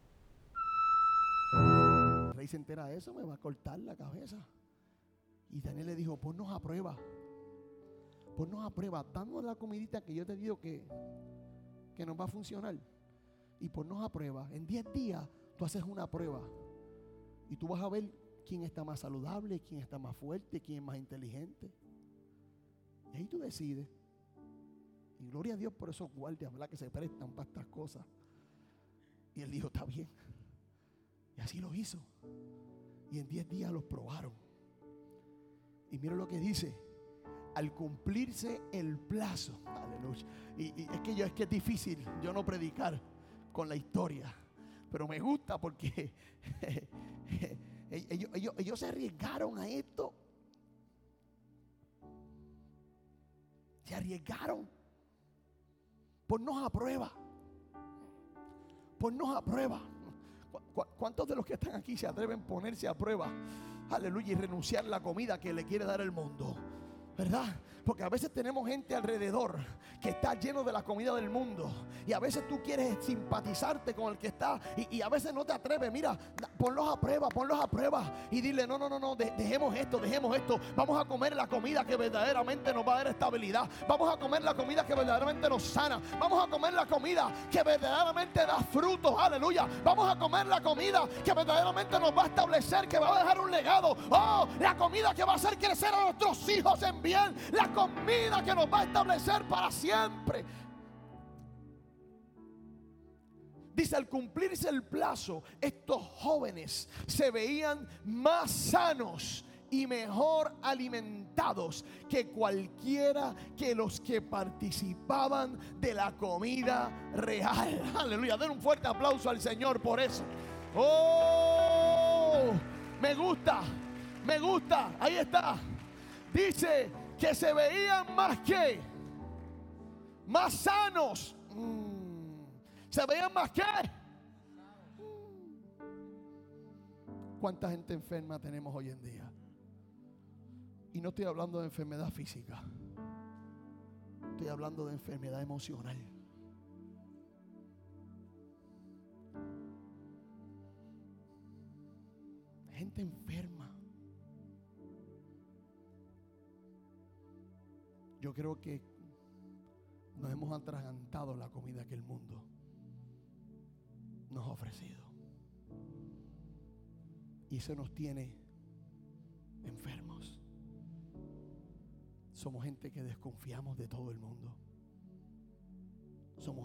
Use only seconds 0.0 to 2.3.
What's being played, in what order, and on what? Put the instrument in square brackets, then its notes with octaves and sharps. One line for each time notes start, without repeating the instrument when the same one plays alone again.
[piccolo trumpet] E6
[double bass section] E2 B2